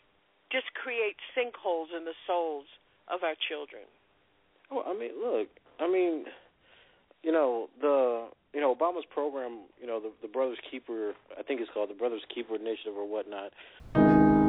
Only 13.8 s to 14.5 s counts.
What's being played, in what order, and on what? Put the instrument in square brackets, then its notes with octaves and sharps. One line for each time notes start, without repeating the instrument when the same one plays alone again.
[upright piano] C#2 C3 D#3 G#3 D#4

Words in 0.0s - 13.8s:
just create sinkholes in the souls of our children? Well, I mean, look, I mean, you know, the you know Obama's program, you know, the the Brothers Keeper, I think it's called the Brothers Keeper Initiative or whatnot.